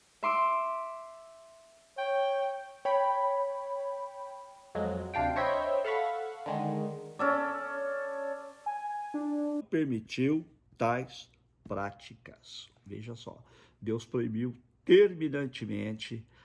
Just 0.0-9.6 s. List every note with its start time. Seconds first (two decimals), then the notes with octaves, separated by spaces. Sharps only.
0.23 E5 C6 D6 E6
1.98 C#5 G5
2.85 C#5 G5 B5
4.75 F2 F#3 G#3
5.14 D2 C3 D4 F5 G5
5.36 C5 C#5 D#5 E5 G5 B5
5.84 A4 F5 F#5 B5 C#6
6.46 D3 D#3 G#3
7.19 C#4 A4 D5
8.66 G#5
9.14 D4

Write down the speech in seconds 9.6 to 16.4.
permitiu tais práticas. Veja só, Deus proibiu terminantemente